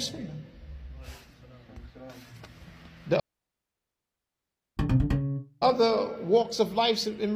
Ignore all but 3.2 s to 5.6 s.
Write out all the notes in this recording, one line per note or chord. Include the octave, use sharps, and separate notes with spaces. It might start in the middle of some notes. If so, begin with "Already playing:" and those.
D3
C3
D3
C#3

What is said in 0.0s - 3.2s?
sunnah. The